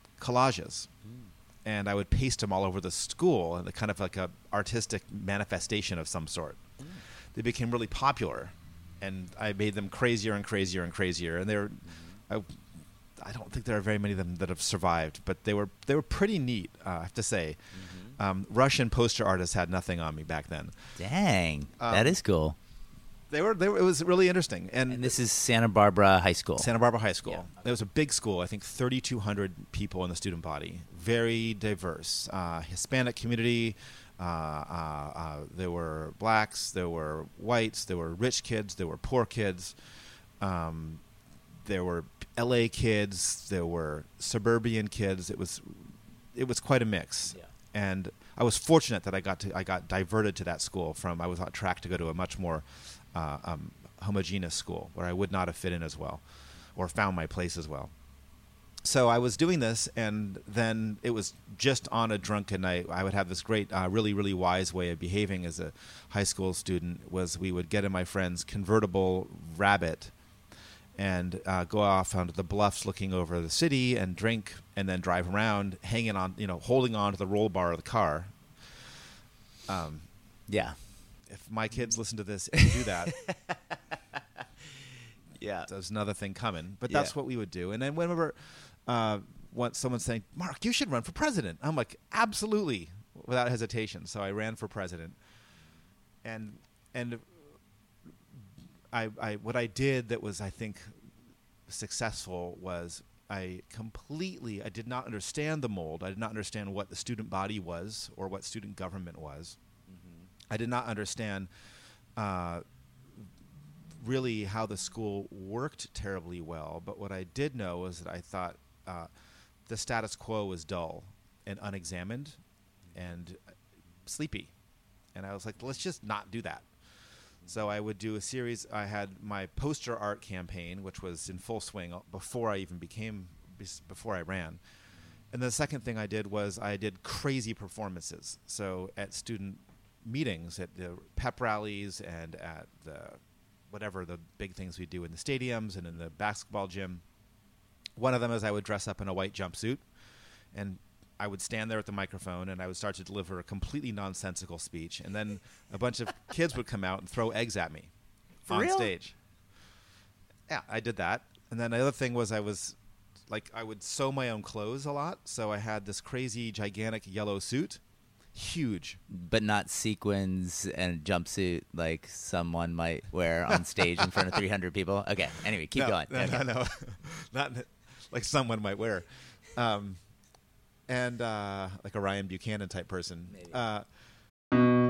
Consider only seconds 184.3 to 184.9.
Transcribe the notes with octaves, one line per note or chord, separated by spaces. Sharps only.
B2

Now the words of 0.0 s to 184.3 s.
collages. Hmm. And I would paste them all over the school and the kind of like a artistic manifestation of some sort. Hmm. They became really popular, and I made them crazier and crazier and crazier. And they're, I, I don't think there are very many of them that have survived, but they were they were pretty neat. Uh, I have to say, um, Russian poster artists had nothing on me back then. Dang, Um, that is cool. They were, they were it was really interesting, and, And this is Santa Barbara High School. Santa Barbara High School. Yeah. It was a big school. I think 3,200 people in the student body. Very diverse. Uh, Hispanic community. Uh, uh, uh, there were blacks. There were whites. There were rich kids. There were poor kids. Um, there were L.A. kids. There were suburban kids. It was, it was quite a mix. Yeah. And I was fortunate that I got to I got diverted to that school from I was on track to go to a much more uh, um, homogeneous school where I would not have fit in as well, or found my place as well. So I was doing this, and then it was just on a drunken night. I would have this great, uh, really, really wise way of behaving as a high school student. Was we would get in my friend's convertible rabbit, and uh, go off onto the bluffs, looking over the city, and drink, and then drive around, hanging on, you know, holding on to the roll bar of the car. Um, Yeah. if my kids listen to this and do that, Yeah. there's another thing coming. But Yeah. that's what we would do. And then whenever uh, once someone's saying, Mark, you should run for president, I'm like, absolutely, without hesitation. So I ran for president, and and I, I what I did that was I think successful was I completely I did not understand the mold. I did not understand what the student body was or what student government was. I did not understand uh, really how the school worked terribly well. But what I did know was that I thought uh, the status quo was dull and unexamined and sleepy. And I was like, let's just not do that. So I would do a series. I had my poster art campaign, which was in full swing before I even became, before I ran. And the second thing I did was I did crazy performances. So at student meetings, at the pep rallies, and at the whatever the big things we do in the stadiums and in the basketball gym. One of them is I would dress up in a white jumpsuit, and I would stand there at the microphone and I would start to deliver a completely nonsensical speech, and then a bunch of kids would come out and throw eggs at me For on real? stage. Yeah, I did that. And then the other thing was I was like I would sew my own clothes a lot, so I had this crazy gigantic yellow suit, huge. but not sequins and jumpsuit like someone might wear on stage in front of 300 people. Okay. Anyway, keep no, going. No, Okay. no, no, not like someone might wear, um, and uh, like a Ryan Buchanan type person. Uh,